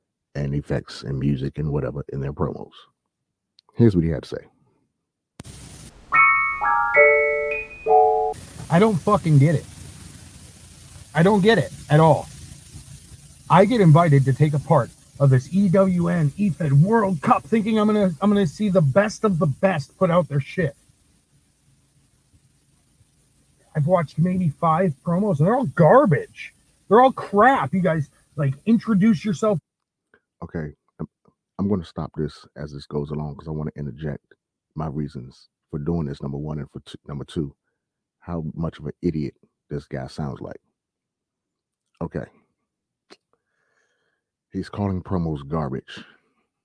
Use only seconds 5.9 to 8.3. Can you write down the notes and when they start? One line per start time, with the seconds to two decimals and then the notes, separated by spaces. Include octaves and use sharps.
6.12 C#6 D#6 E6 A#6 C#7 D#7
6.61 G#5 A#5 D6 E6 F6 G#6
6.94 A4 D5 A5 E6 B6 C#7
7.51 D#7
7.86 A4 D#5 F#5 G#5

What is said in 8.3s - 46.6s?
I don't fucking get it. I don't get it at all. I get invited to take a part of this EWN EFED World Cup, thinking I'm gonna I'm gonna see the best of the best put out their shit. I've watched maybe five promos and they're all garbage. They're all crap. You guys like introduce yourself. Okay, I'm, I'm going to stop this as this goes along because I want to interject my reasons for doing this. Number one, and for two, number two, how much of an idiot this guy sounds like. Okay, he's calling promos garbage.